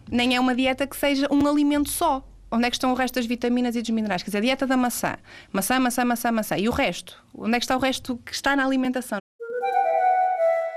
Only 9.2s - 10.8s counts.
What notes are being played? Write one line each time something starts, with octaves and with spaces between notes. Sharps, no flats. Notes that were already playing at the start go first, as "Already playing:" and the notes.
A#4
B4
G5
F#5
E5
F#5
E5